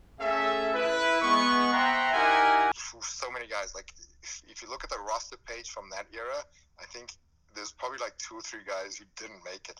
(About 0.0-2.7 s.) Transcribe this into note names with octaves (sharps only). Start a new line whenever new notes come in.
A3 C#4 G#4 A4 E5
E4 B4
G#3 B3 C#6
C5 E5 F#5 G5 A#5 C6
D#4 E4 G4 A#4 F#5 G#5